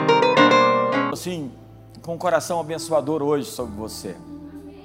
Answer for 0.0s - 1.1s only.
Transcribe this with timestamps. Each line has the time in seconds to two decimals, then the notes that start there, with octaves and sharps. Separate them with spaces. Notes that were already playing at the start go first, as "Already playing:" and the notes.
Already playing: C3 D#3 G3 C4
0.08 A#4
0.22 B4
0.37 B2 G3 A#3 D4 C5
0.51 C5
0.92 B2 G#3 C#4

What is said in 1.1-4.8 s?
assim com um coração abençoador hoje sobre você.